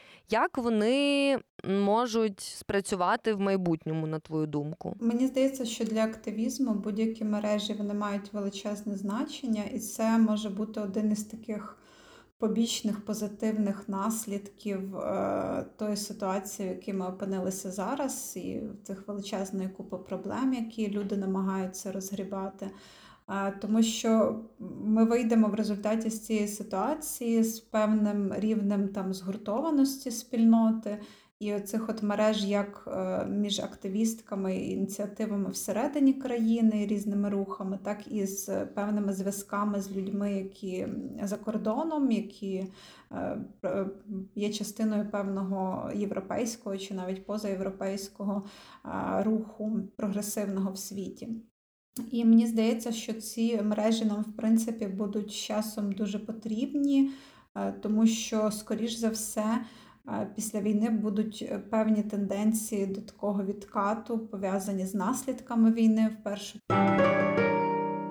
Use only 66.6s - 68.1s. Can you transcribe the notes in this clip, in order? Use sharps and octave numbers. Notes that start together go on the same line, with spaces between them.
E3 G3 D4 E5
E5
C#5
D5
C#5
A#4